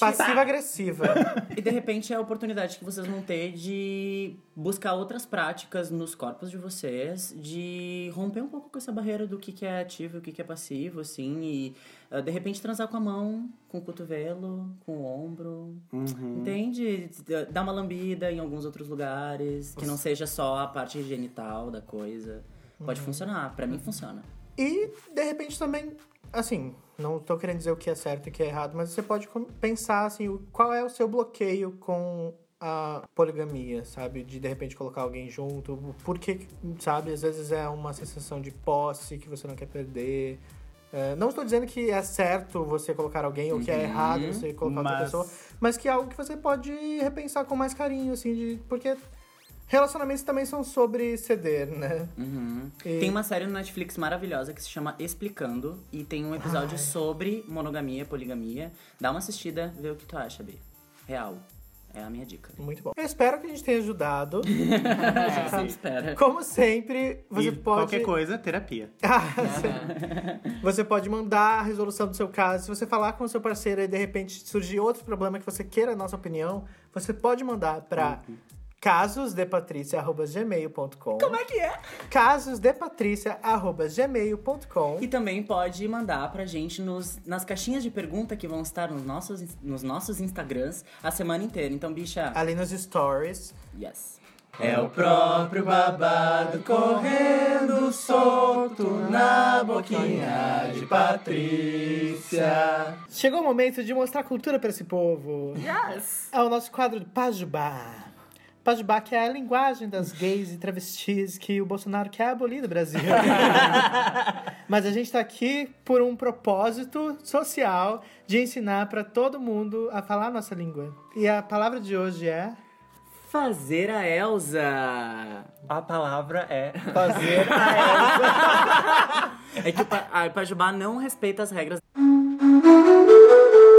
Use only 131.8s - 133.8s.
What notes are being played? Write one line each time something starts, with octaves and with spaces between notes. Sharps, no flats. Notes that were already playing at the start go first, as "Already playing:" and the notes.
C#4
C#4
E4
F#4
A4
B4
A4